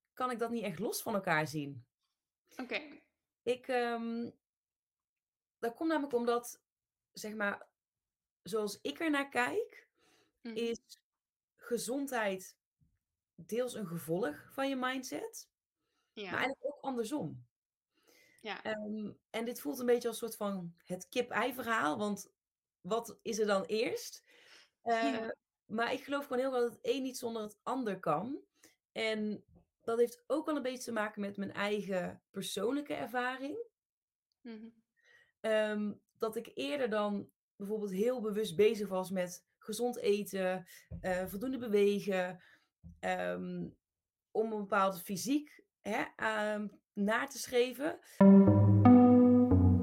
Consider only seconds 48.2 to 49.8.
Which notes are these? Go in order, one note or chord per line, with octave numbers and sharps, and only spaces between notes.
G3
G#2
B3
F#2